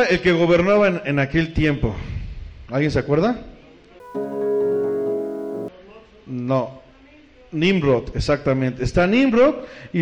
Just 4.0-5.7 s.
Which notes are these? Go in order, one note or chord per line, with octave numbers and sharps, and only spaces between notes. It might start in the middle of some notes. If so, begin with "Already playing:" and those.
Already playing: B4
C#3 G#3 D#5
C#5
B4
A#4 C#5
A#2 F#3 A#4 C#5
F#4 A#4
E4 G#4
C#3 E3 G#3
A#2 F#3